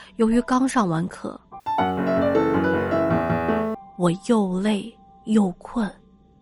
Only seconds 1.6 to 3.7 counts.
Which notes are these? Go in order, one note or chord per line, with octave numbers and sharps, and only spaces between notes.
A5
F#2 F#5
F#1
E5
F#1
D5
E3 A4
F#2
B4
F#1
E3 E5
E2
E2
A3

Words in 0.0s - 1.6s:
由于刚上完课，